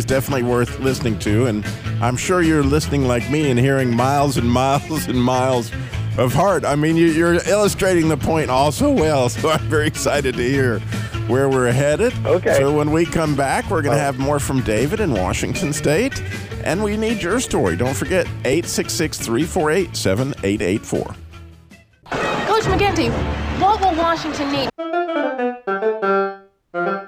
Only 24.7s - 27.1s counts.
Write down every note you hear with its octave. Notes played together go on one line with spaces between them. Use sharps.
E4
F4
E4
D4
C4
B3
G3
A3
G3
F3
G3